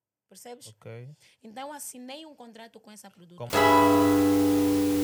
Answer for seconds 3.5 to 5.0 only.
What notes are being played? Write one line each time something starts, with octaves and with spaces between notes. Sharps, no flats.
G2 G#4 E5 B5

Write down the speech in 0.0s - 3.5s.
Percebes? Ok. Então assinei um contrato com essa produtora.